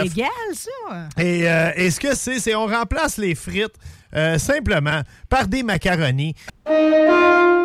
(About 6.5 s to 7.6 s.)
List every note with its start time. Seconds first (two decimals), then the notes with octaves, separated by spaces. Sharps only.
6.68 D#4
7.07 F4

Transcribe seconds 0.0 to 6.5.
légal, ça? Et, euh, et ce que c'est, c'est on remplace les frites euh, simplement par des macaronis,